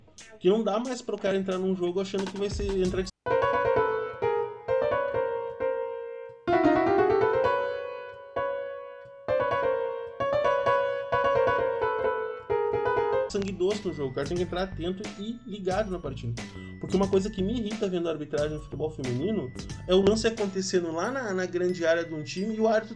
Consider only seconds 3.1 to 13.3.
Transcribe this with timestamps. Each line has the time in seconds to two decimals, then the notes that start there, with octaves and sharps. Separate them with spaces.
3.26 B4
3.30 A#4 C5
3.42 B4 C#5
3.53 B4 C#5
3.65 A#4 C5
3.76 A4 B4
4.22 G#4 A#4
4.68 A#4 C5
4.82 D5
4.91 B4 C#5
5.14 A#4 C5
5.60 A#4 C5
6.47 F4
6.52 E4 F#4
6.63 D#4 F4
6.75 E4 F#4
6.86 F4 G4
6.98 F#4 G#4
7.10 G4 A4
7.21 A4 B4
7.33 A#4 C5
7.44 B4 C#5
8.36 B4 C#5
9.28 C5 D5
9.40 B4 C#5
9.51 B4 C#5
9.63 A#4 C5
10.20 C#5
10.33 D5
10.44 B4 C#5
10.66 B4 C#5
11.12 B4 C#5
11.24 B4 C#5
11.35 A#4 C5
11.47 B4 C#5
11.58 A#4 C5
11.81 A4 B4
11.99 C5
12.04 A4 B4
12.50 G#4 A#4
12.73 G#4 A#4
12.85 B4
12.96 G#4 A#4
13.13 C5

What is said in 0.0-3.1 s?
que não dá mais pro cara entrar num jogo achando que vai ser entrar de